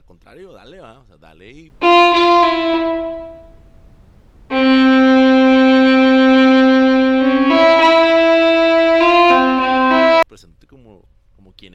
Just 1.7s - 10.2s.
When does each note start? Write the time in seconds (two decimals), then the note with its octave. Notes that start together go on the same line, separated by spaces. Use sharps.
1.82 F4
2.13 F4
2.43 E4
4.52 C4
7.21 C#4
7.50 E4
7.80 E4
9.01 F4
9.30 C4
9.59 C4
9.90 E4